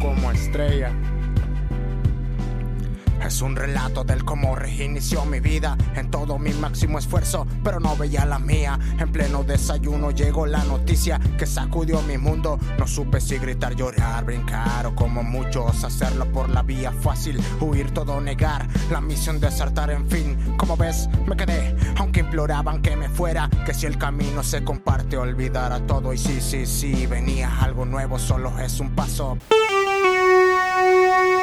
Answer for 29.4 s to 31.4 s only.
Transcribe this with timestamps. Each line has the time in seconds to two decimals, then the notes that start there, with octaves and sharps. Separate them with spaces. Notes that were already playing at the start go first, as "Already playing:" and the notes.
29.51 A4
29.69 G4
29.87 G4
30.04 F#4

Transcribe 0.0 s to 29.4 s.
como estrella. Es un relato del cómo reinició mi vida en todo mi máximo esfuerzo, pero no veía la mía. En pleno desayuno llegó la noticia que sacudió mi mundo. No supe si gritar, llorar, brincar o como muchos hacerlo por la vía fácil, huir todo, negar la misión de saltar. En fin, como ves, me quedé, aunque imploraban que me fuera, que si el camino se comparte, olvidara todo. Y sí, sí, sí, venía algo nuevo, solo es un paso.